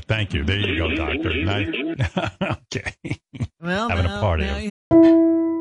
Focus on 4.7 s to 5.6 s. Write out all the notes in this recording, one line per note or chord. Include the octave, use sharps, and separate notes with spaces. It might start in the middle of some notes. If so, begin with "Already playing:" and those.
E4